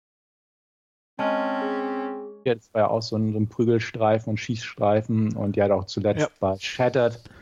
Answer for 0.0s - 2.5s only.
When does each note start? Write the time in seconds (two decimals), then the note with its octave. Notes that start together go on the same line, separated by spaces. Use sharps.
1.19 G#3 C4 C#4 A5 F6
1.62 G#4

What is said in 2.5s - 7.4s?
Ja. Das war ja auch so ein, so ein, Prügelstreifen und Schießstreifen und die hat auch zuletzt ja. bei Shattered